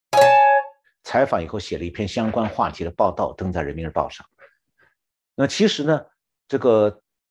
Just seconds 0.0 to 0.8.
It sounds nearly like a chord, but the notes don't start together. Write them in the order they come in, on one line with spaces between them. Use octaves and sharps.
G#5 C#5 A5